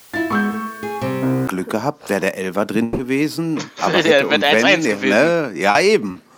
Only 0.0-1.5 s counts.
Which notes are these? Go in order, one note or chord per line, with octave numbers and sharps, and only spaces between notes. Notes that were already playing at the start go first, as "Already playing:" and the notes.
E4 F4 A6
G#3 B3 C#6 E6 G6
A3
G#4
C3 G3
C2